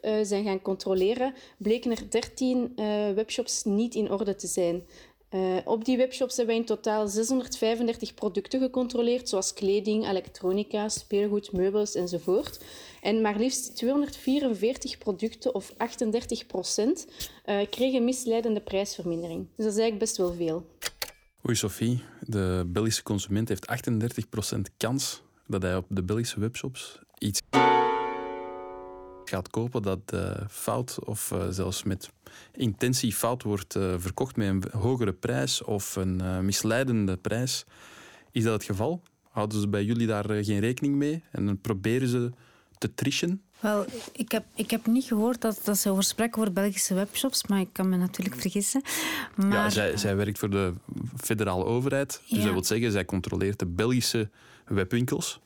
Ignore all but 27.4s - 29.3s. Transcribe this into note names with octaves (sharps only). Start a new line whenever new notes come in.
B3 C#4 F#4 A4 A#4